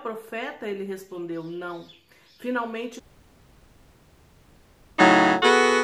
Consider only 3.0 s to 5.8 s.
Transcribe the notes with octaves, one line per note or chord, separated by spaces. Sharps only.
A2 C#3 F#3 D#4
B3 F#4 G#4 A4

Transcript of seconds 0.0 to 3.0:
profeta? Ele respondeu: Não. Finalmente